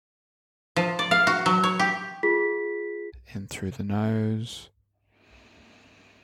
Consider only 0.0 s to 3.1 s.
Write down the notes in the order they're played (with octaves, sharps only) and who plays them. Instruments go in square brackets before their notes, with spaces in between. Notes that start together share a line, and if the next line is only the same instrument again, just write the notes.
[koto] F3
D5
F5
F#4
F#3
C#5
G4
[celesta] F4 G#4 B6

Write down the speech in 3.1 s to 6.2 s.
in through the nose